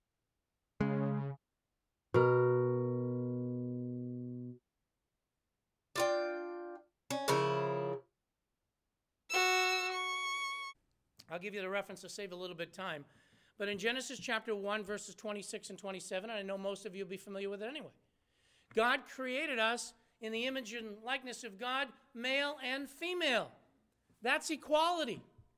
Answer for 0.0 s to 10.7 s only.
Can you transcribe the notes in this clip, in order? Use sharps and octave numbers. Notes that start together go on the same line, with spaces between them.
C#3 G#3
B2 A#4
D4 F4 G5
C#4
C#3 F3 E4 A#4
F#4 E6
C#6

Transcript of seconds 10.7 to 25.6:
I'll give you the reference to save a little bit of time. But in Genesis chapter 1, verses 26 and 27, and I know most of you will be familiar with it anyway, God created us in the image and likeness of God, male and female. That's equality.